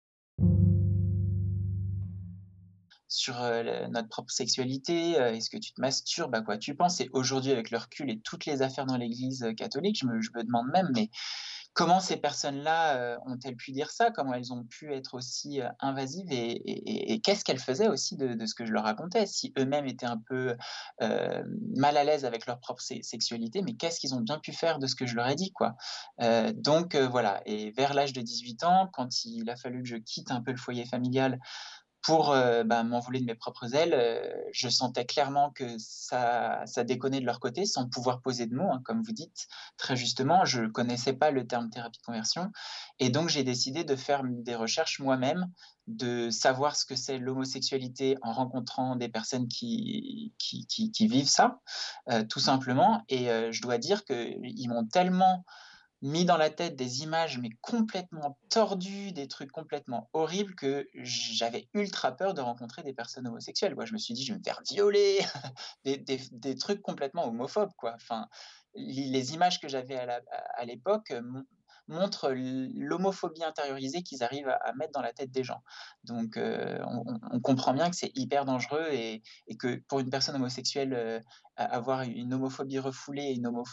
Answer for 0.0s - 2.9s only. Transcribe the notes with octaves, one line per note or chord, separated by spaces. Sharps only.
D2 G2 F3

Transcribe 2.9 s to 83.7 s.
sur notre propre sexualité. Est-ce que tu te masturbes À quoi tu penses? Et aujourd'hui, avec le recul et toutes les affaires dans l'Église catholique, je me demande même, mais comment ces personnes-là euh, ont-elles pu dire ça? Comment elles ont pu être aussi euh, invasives Et, qu'est-ce qu'elles faisaient aussi de, ce que je leur racontais? Si eux-mêmes étaient un peu euh, mal à l'aise avec leur propre sexualité, mais qu'est-ce qu'ils ont bien pu faire de ce que je leur ai dit quoi? Donc voilà, et vers l'âge de 18 ans, quand il a fallu que je quitte un peu le foyer familial pour euh, bah, m'envoler de mes propres ailes. Euh, je sentais clairement que ça, ça déconnait de leur côté sans pouvoir poser de mots, hein, comme vous dites très justement. Je ne connaissais pas le terme thérapie de conversion. Et donc, j'ai décidé de faire des recherches moi-même, de savoir ce que c'est l'homosexualité en rencontrant des personnes qui, qui, qui, vivent ça, euh, tout simplement. Et je dois dire qu'ils m'ont tellement mis dans la tête des images mais complètement tordues, des trucs complètement horribles que j'avais ultra peur de rencontrer des personnes homosexuelles. Quoi. Je me suis dit, je vais me faire violer, des, des, trucs complètement homophobes. Quoi. Enfin, les images que j'avais à l'époque montre l'homophobie intériorisée qu'ils arrivent à, mettre dans la tête des gens. Donc, euh, on, comprend bien que c'est hyper dangereux et, que pour une personne homosexuelle, euh, avoir une homophobie refoulée, une,